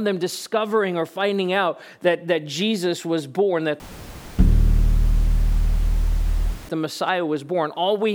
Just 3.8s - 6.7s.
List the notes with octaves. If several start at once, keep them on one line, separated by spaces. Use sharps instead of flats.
D#1 E3